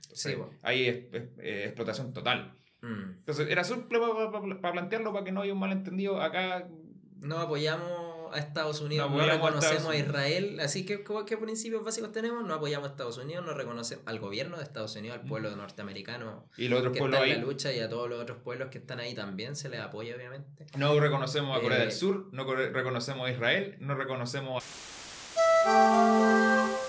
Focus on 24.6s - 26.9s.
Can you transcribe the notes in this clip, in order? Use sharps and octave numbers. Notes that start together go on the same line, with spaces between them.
E5
A3 G4 G5
F5
C5